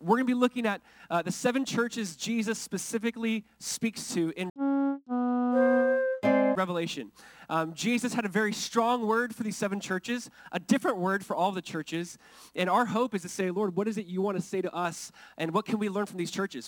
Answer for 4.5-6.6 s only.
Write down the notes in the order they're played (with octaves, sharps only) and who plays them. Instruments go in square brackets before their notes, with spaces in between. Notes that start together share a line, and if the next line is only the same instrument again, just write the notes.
[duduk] C#4
B3
[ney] C5
[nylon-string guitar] G#3 C4 D5 [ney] C5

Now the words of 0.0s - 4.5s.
We're going to be looking at uh, the seven churches Jesus specifically speaks to in